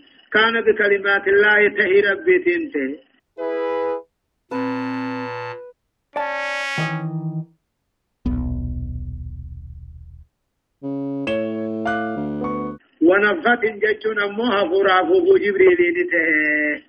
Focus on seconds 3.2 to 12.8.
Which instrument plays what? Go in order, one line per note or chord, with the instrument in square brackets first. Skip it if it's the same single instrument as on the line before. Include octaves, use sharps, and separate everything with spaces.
[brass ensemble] E4 G#4 B4
[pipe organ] A#2 A5 [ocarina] C4 [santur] B4
[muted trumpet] C#4 [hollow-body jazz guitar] D5 A5
[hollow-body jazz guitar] D#3 E3 D#5
[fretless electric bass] D#1 B1 B3
[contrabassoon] C#3
[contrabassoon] A2 [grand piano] C#5 E7 G7
[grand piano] F5 D6 F#6
[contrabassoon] D2
[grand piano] B3 C#6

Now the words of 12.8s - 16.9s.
ونفخة جتون أموها فرافه جبريل نته